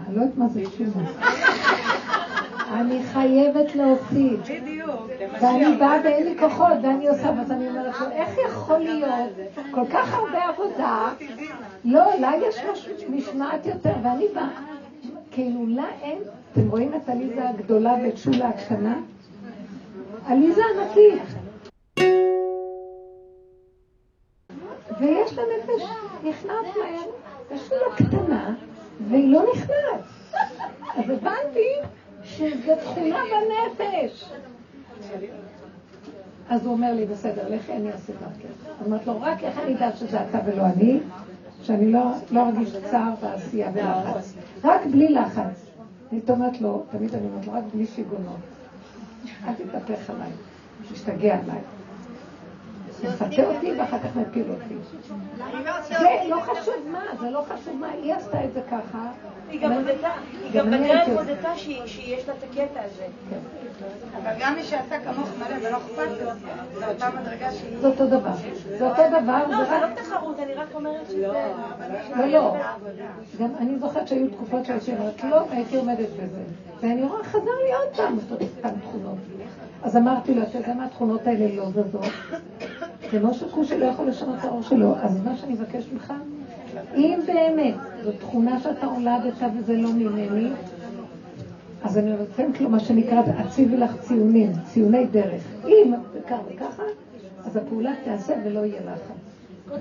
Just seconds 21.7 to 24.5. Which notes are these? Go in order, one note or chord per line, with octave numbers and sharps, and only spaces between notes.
F#4 C#5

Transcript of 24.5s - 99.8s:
ויש לה נפש נכנעת מהר, ושולה קטנה, והיא לא נכנעת. אז הבנתי שזו תכונה בנפש. אז הוא אומר לי, בסדר, לכי אני אעשה דרכך. אמרת לו, רק איך אני אדע שזה אתה ולא אני, שאני לא, לא ארגיש צער ועשייה ולחץ. רק בלי לחץ. אני אומרת לו, תמיד אני אומרת לו, רק בלי שיגונות. אל תתהפך עליי, תשתגע עליי. מפתה אותי ואחר כך מפיל אותי. זה לא חשוב מה, זה לא חשוב מה, היא עשתה את זה ככה. היא גם הודתה, היא גם בדרך הייתי- הודתה שיש לה את הקטע הזה. אבל גם מי שעשה כמוך מלא ולא אכפת לו, זה אותה מדרגה שהיא... זה אותו דבר. זה אותו דבר, לא, זה זה. לא תחרות, אני רק אומרת שזה... לא, לא. גם אני זוכרת שהיו תקופות שהייתי אומרת לא, והייתי עומדת בזה. ואני רואה, חזר לי עוד פעם את אותן תכונות. אז אמרתי לו, אתה יודע מה התכונות האלה לא זזות? כמו שכושי לא יכול לשנות את האור שלו, אז מה שאני מבקש ממך, אם באמת זו תכונה שאתה הולדת וזה לא ממני, אז אני נותנת לו מה שנקרא, אציבי לך ציונים, ציוני דרך. אם כך וככה, אז הפעולה תיעשה ולא יהיה לחץ.